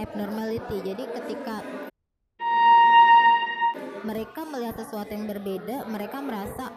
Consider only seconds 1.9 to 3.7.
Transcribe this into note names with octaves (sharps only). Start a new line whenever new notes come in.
A#5